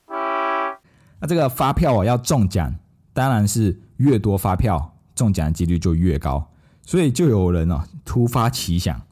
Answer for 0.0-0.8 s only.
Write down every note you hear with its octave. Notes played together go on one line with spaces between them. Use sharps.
C#4 E4 G4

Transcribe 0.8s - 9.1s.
那这个发票啊要中奖，当然是越多发票中奖的几率就越高，所以就有人哦突发奇想。